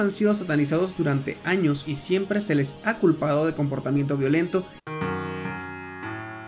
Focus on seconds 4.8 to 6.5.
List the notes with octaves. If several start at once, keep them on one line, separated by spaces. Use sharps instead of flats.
D#3
F#2
F#2
A2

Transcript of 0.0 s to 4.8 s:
han sido satanizados durante años y siempre se les ha culpado de comportamiento violento